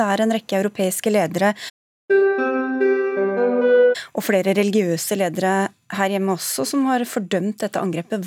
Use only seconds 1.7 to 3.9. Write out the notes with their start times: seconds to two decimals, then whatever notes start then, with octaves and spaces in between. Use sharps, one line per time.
2.10 G4
2.38 C4
2.80 G4
3.17 G3
3.36 B3
3.61 B4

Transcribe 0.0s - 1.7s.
Det er en rekke europeiske ledere